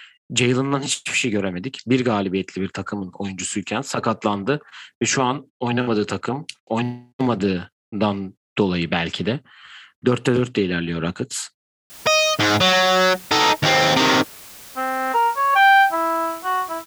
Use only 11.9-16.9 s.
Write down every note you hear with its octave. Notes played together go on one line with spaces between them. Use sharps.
D#5
G#2
F#3
D#4 A4
D#2 C4
C3 D#3
C4
A#4
C#5
G5
E4
F#4
E4